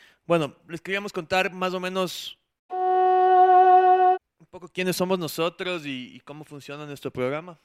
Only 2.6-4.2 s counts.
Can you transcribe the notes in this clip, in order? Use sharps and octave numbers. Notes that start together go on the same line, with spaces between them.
F#4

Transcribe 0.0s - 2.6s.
bueno, les queríamos contar más o menos